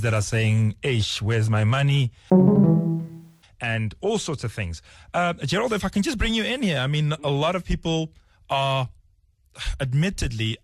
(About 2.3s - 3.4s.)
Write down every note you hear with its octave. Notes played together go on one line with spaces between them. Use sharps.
F#3
C#3
G#3
G3
E3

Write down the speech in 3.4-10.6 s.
And all sorts of things. Uh, Gerald, if I can just bring you in here, I mean, a lot of people are admittedly,